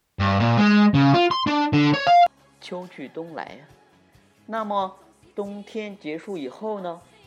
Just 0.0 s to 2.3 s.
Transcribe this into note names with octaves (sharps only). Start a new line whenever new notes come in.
G2
A#2
G#3
C#3
F4
C6
D4
D3
C#5
F5